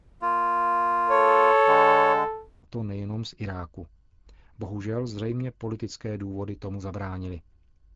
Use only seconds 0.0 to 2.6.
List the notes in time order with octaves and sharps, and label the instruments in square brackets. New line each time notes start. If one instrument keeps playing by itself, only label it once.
[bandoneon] A#3 F4
[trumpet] A4 [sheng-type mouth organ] C#5
[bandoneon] D3 G#3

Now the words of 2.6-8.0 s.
to nejenom z Iráku. Bohužel zřejmě politické důvody tomu zabránili.